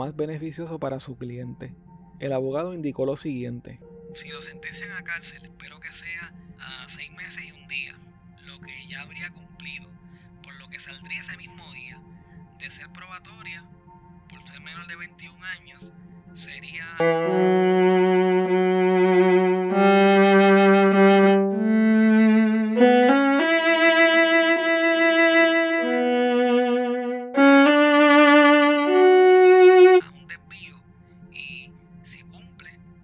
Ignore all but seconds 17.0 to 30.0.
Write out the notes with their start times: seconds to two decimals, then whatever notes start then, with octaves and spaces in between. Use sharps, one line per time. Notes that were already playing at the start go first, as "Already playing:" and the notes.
Already playing: E3
17.28 F#3
18.50 F#3
19.72 G3
20.95 G3
21.55 A3
22.77 B3
23.08 C#4
23.39 E4
24.61 E4
25.83 B3
27.36 C#4
27.66 D4
28.89 F#4